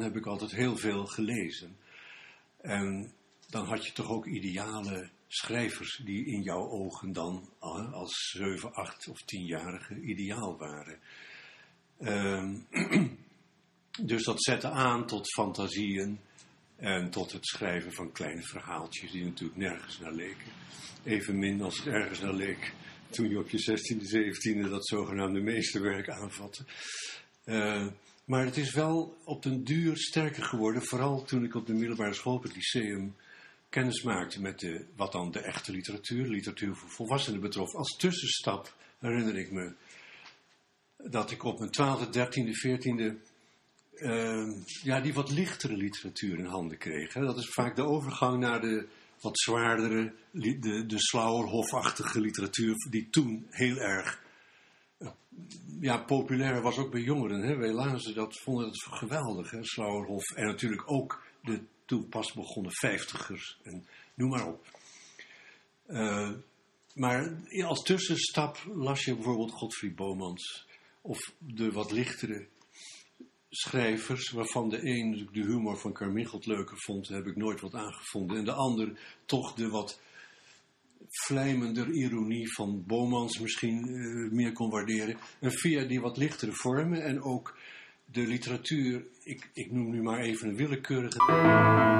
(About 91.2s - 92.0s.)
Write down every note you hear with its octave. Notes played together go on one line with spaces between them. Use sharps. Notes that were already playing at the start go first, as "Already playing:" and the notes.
Already playing: B5 D6
E3
A2
A2
A2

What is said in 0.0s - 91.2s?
heb ik altijd heel veel gelezen. En dan had je toch ook ideale schrijvers die in jouw ogen dan als 7, 8 of 10-jarige ideaal waren. Um, dus dat zette aan tot fantasieën En tot het schrijven van kleine verhaaltjes die natuurlijk nergens naar leken. Evenmin als het ergens naar leek toen je op je 16e, 17e dat zogenaamde meesterwerk aanvatte. Uh, maar het is wel op den duur sterker geworden, vooral toen ik op de middelbare school op het lyceum kennis maakte met de, wat dan de echte literatuur, literatuur voor volwassenen betrof. Als tussenstap herinner ik me dat ik op mijn 12e, 13e, 14e uh, ja, die wat lichtere literatuur in handen kreeg. Dat is vaak de overgang naar de wat zwaardere, de, de Slauerhofachtige literatuur, die toen heel erg ja, populair was ook bij jongeren. Hè. Wij lazen dat, vonden het geweldig, hè, Slauerhof. En natuurlijk ook de toen pas begonnen vijftigers en noem maar op. Uh, maar als tussenstap las je bijvoorbeeld Godfried Bomans of de wat lichtere schrijvers, waarvan de een de humor van Carmichelt leuker vond, heb ik nooit wat aangevonden. En de ander toch de wat vlijmender ironie van Bomans misschien uh, meer kon waarderen. En via die wat lichtere vormen en ook de literatuur, ik, ik noem nu maar even een willekeurige